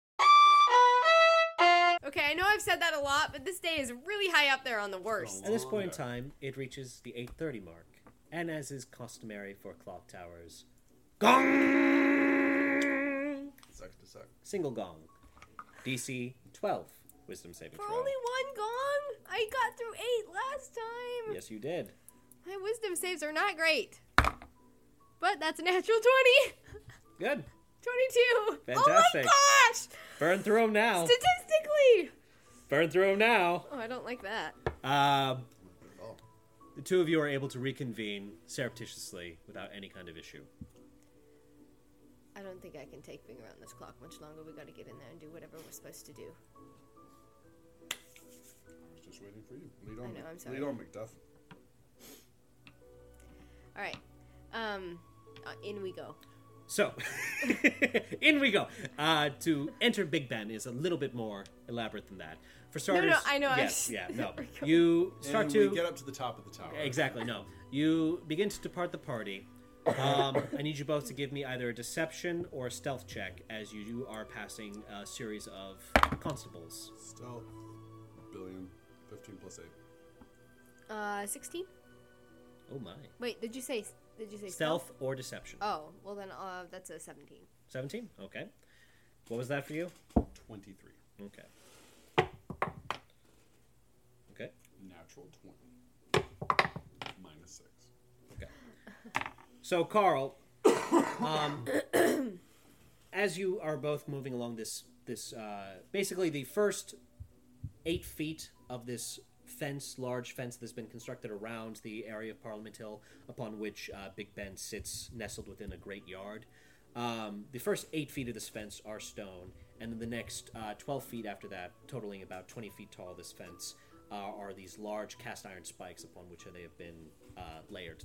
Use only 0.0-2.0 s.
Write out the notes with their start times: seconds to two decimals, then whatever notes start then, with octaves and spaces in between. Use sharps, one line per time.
0.19 D6
0.69 B4
1.04 E5
1.59 F4